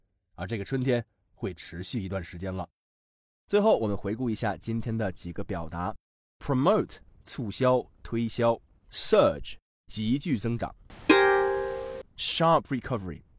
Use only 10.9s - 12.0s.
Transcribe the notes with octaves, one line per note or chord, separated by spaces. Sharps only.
G4 A#4 C5 G#5